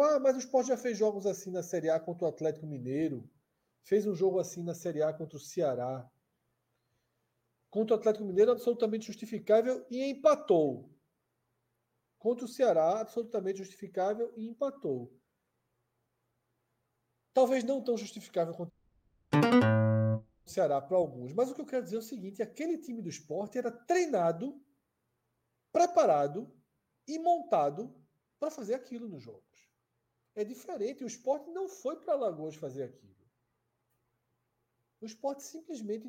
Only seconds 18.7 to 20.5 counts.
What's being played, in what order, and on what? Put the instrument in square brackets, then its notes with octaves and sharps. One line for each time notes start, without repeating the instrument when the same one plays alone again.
[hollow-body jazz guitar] D3
A#3
B3
A2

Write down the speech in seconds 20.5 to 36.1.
o Ceará para alguns, mas o que eu quero dizer é o seguinte: aquele time do esporte era treinado, preparado e montado para fazer aquilo nos jogos. É diferente. O esporte não foi para Alagoas fazer aquilo. O esporte simplesmente